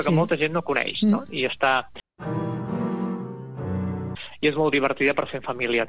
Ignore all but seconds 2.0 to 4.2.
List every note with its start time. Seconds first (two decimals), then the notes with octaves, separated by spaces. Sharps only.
2.20 A#1 G#2 B2 D#3 E3 G3
2.66 E3 F#3 G3 A3 A#3
3.16 C3
3.55 B1 F#2 B2 D3 F#3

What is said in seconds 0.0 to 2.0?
que sí. molta gent no coneix, no? Mm. I, està,